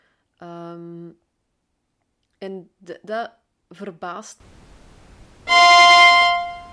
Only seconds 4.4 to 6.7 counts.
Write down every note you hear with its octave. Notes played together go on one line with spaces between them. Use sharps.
F5 C6